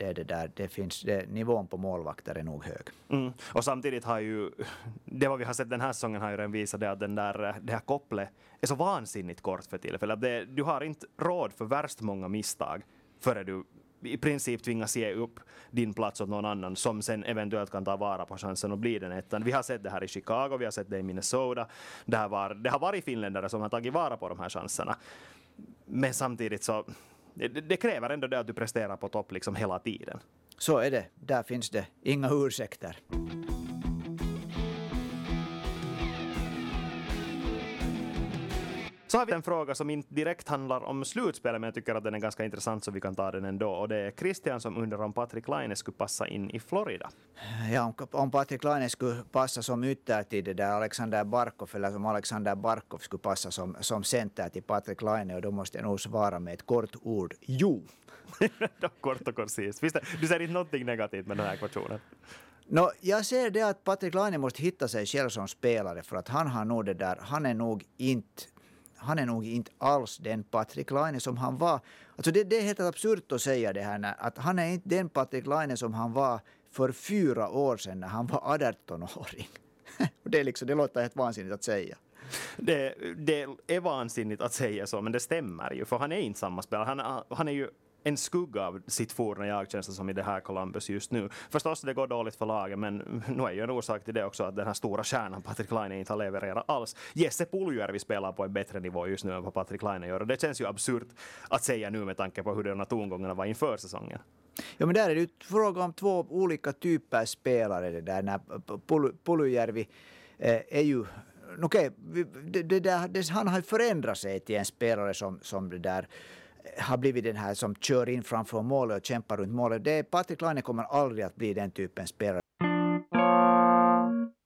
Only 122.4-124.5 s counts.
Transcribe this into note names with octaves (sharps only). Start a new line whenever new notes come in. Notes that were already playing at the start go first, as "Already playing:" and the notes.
F3 D4
F3 A#3 C#5